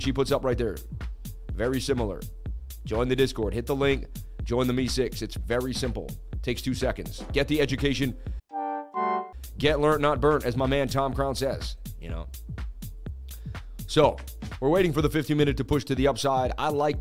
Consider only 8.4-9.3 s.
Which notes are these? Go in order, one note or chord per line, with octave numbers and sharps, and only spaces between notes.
D4 A#4 G5
G3 A3 F#4 F#5 C6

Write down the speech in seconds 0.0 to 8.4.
she puts up right there. Very similar. Join the Discord. Hit the link. Join the me six. It's very simple. Takes two seconds. Get the education.